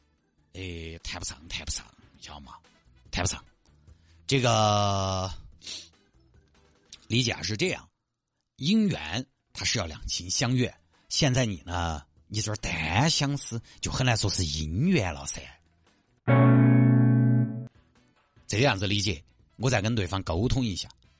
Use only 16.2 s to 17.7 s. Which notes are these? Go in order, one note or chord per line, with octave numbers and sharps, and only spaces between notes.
B2 A3 C#4 C#5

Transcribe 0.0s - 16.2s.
哎，谈不上，谈不上，你知道吗？谈不上，这个理解是这样，姻缘它是要两情相悦。现在你呢，你这单相思，就很难说是姻缘了噻。